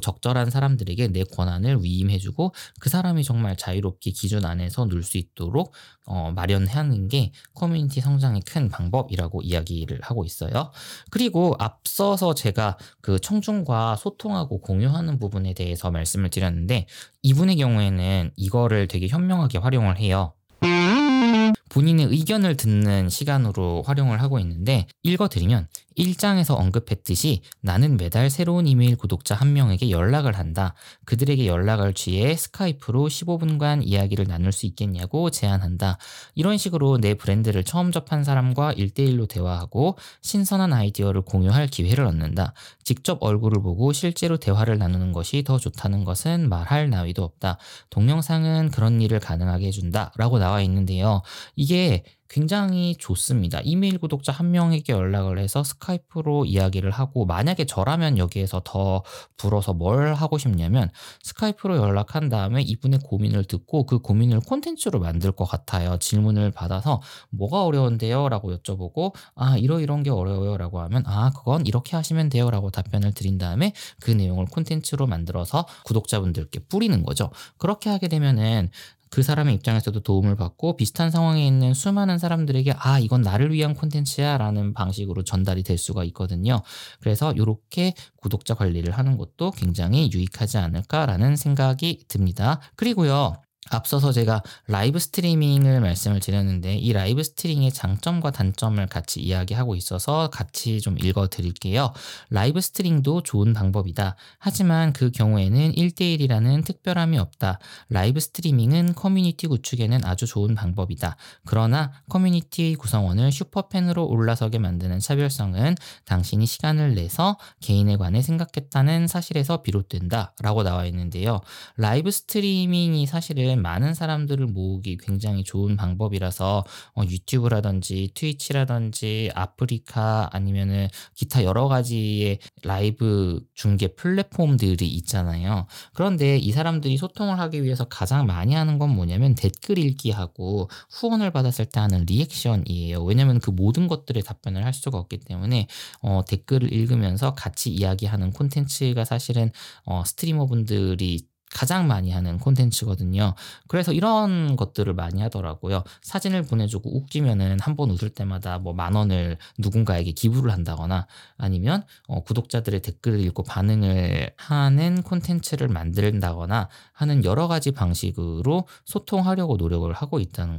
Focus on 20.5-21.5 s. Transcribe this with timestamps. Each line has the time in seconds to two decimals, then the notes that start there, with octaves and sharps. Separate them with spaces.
20.63 F3
20.96 D4
21.09 C4
21.22 A#3
21.33 A3